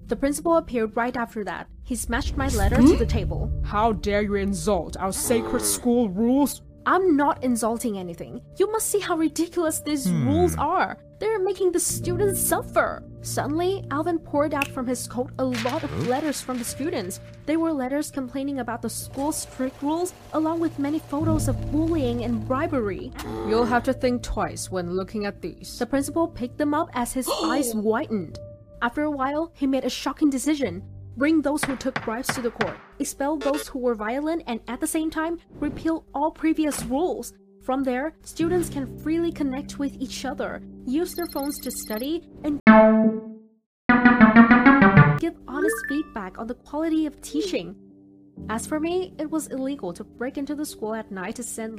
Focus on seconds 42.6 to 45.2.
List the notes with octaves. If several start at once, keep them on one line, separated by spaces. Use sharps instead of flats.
A3
B3
B3
A3
A#3
B3
C#4
G3
D3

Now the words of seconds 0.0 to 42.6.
The principal appeared right after that. He smashed my letter to the table. How dare you insult our sacred school rules? I'm not insulting anything. You must see how ridiculous these hmm. rules are. They're making the students suffer. Suddenly, Alvin poured out from his coat a lot of letters from the students. They were letters complaining about the school's strict rules, along with many photos of bullying and bribery. You'll have to think twice when looking at these. The principal picked them up as his eyes widened. After a while, he made a shocking decision. Bring those who took bribes to the court, expel those who were violent, and at the same time, repeal all previous rules. From there, students can freely connect with each other, use their phones to study, and